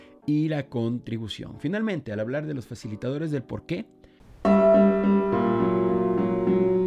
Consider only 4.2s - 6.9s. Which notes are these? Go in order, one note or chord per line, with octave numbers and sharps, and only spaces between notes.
G3 E5
G3
G3
A#2
F#3
A#2
F#3
F#3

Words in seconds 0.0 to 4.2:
y la contribución. Finalmente, al hablar de los facilitadores del por qué,